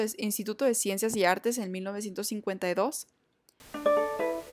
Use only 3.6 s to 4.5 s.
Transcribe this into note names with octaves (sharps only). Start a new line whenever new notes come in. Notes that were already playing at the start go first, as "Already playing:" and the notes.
D4
D5
A4
E4 B4